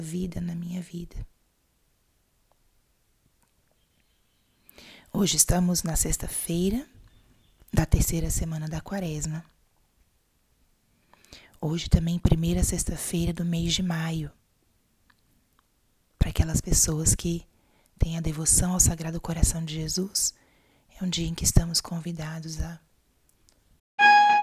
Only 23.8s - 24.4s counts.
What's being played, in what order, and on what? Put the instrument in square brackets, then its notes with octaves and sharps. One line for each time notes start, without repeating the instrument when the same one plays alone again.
[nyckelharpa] G#5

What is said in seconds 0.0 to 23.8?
vida na minha vida. Hoje estamos na sexta-feira da terceira semana da quaresma. Hoje também, primeira sexta-feira do mês de maio. Para aquelas pessoas que têm a devoção ao Sagrado Coração de Jesus, é um dia em que estamos convidados a